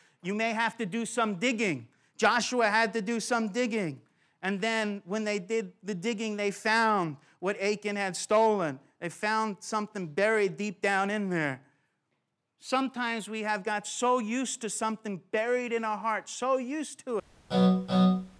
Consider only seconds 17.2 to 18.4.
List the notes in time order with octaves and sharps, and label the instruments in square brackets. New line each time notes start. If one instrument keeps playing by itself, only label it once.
[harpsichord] B2 F#3 B3
B2 F#3 B3